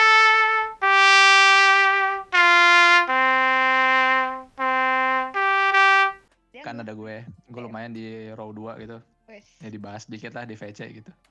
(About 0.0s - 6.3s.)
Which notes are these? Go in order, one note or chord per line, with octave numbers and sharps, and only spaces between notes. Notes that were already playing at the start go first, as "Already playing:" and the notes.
Already playing: A4
G4
F4
C4
C4
G4
G4